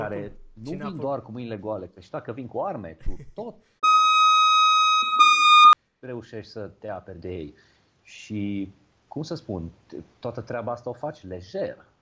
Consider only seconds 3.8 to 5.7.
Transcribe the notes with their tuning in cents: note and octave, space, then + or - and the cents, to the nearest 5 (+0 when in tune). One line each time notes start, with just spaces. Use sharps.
D#6 +25
D#6 -30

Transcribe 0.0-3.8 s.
care Oricum, nu vin doar cu mâinile goale, că și dacă vin cu arme, tu tot